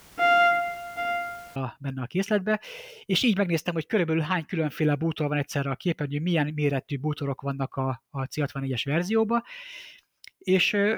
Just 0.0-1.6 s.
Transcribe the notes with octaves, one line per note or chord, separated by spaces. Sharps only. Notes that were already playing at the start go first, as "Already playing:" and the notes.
F5
F5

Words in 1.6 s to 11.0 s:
a, benne a készletbe, és így megnéztem, hogy körülbelül hány különféle bútor van egyszerre a képernyőn, milyen méretű bútorok vannak a, a C64-es verzióba, és